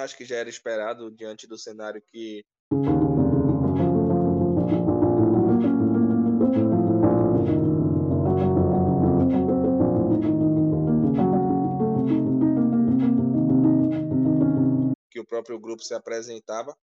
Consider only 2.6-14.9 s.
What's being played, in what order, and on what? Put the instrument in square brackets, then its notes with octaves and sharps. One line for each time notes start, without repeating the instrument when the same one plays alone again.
[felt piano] C#3
D#2
C#3
F1
C#3
C#3
F#2
F3
A3
F3
F#2
F3
A#1
A#1
A#1
A#1
A2
F#3
A#3
C#4
A2
A#3
A#3
A#3
C4
A2
F3
A2
A#1
A2
F#1
D#3
D#3
F#1
F#1
F#1
F#3
F#3
F2
F#3
C#3
F2
C4
F#3
C4
C4
A#1
A2
D#4
D#3
D#3
D#3
D#2
A#3
C#3
F#3
F#3
C#3
C#3
A3
C3
D#4
C3
D#4
A#3
A#3
C3
A#3
C3
D#3
C3
D#4
D#3
D#3
C3
D#3
C#4
C3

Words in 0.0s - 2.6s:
Acho que já era esperado diante do cenário que,